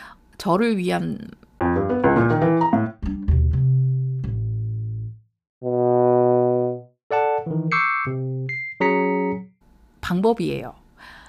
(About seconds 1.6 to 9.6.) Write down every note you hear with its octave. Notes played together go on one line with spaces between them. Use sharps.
F2
G2
B3
C#2
A#2
D#3
E3
A#5
A2
G3 D4
D#2 B2
C3
A1
B2
A4 D5 F#5 A5
D#3 E3
C#6 D6 E6 G6 C7 C#7
C3
C7
F#3 C#4 G#4 A#5 B6 C#7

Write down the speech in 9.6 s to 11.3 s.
방법이에요.